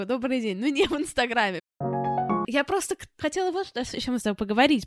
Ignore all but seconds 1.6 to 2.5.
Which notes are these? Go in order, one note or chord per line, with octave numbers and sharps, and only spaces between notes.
C#3 F#3 A#3
G#5
G#5
F#5
F3 G#3 C#6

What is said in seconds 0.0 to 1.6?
Добрый день. Ну, не в Инстаграме.